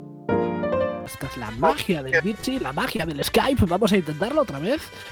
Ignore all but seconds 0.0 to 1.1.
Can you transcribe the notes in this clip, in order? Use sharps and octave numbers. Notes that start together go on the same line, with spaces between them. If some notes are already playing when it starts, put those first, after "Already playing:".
Already playing: D3 F3 G#3
G2 F3 A#3 F4 G#4 A#4
D5
C5
D5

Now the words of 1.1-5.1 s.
Esta es la magia del Virchi, la magia del Skype. Vamos a intentarlo otra vez.